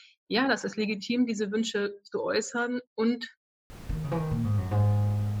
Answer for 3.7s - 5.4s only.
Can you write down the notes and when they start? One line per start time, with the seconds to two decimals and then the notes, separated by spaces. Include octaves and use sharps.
3.89 D#3
4.04 C#3
4.11 E3
4.17 D#3
4.31 A#2
4.44 G#2
4.57 F#2
4.71 G#2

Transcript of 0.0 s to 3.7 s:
ja, das ist legitim, diese Wünsche zu äußern und